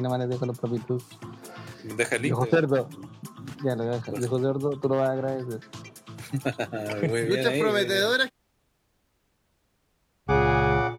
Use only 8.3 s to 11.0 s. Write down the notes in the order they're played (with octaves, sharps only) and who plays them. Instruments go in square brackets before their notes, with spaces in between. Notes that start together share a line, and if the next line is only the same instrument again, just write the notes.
[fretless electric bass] C#2 [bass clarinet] A#2 [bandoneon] C#3 F#5 D6 [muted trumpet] G#4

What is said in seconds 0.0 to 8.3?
nomás les dejo los papitos. Deja el link. Dijo cerdo. Ya lo voy a dejar. Dijo cerdo, tú lo vas a agradecer. Muy bien Luchas ahí. prometedoras